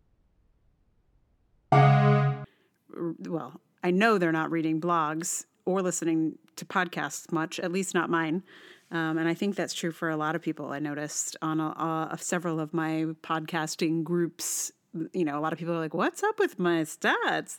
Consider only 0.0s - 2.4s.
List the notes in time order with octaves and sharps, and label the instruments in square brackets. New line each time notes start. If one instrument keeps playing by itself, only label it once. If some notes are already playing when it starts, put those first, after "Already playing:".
[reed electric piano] C#3 [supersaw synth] G#3 [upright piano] F5 F#5 D6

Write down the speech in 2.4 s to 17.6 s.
Well, I know they're not reading blogs or listening to podcasts much. At least not mine. Um, and I think that's true for a lot of people. I noticed on a, a, several of my podcasting groups, you know, a lot of people are like, "What's up with my stats?